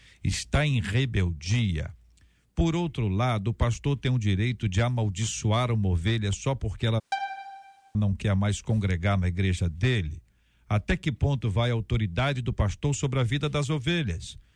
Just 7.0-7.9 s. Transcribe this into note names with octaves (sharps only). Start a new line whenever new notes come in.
G5